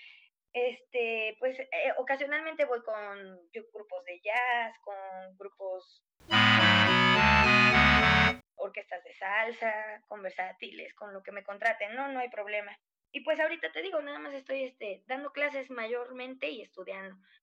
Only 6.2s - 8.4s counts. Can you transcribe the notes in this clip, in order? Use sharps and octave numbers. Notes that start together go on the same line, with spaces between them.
A2 G#3 B3 B5
G#2 F#3 A3 B5
B2 F#3 B3 B5
D2 D3 G#3 A5
B2 G#3 B3 G#5
D2 D3 G#3 B3 F#5
E2 D3 F#3 A3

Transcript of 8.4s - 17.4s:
orquestas de salsa, con versátiles, con lo que me contraten, no, no hay problema. Y pues ahorita te digo, nada más estoy este, dando clases mayormente y estudiando